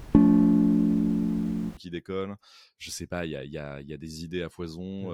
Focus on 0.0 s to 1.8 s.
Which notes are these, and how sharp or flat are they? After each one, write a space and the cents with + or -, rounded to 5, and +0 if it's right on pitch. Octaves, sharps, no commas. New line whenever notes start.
F3 +0 A3 +0 D4 -40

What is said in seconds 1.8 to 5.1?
qui décolle. Je sais pas, il y a il y a il y a des idées à foison Mm.